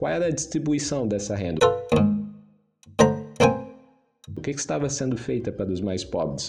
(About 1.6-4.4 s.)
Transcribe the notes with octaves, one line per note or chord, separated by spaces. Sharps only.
F4 A4 B4
D#2 G#2
A2 D3 C5 A#5 B5
A1 A#3 C4 G5 G#5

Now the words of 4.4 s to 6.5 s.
O que, que estava sendo feita para os mais pobres?